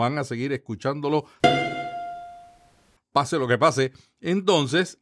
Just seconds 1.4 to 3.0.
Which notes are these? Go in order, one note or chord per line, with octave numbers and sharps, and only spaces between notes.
F5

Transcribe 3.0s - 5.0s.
pase lo que pase, entonces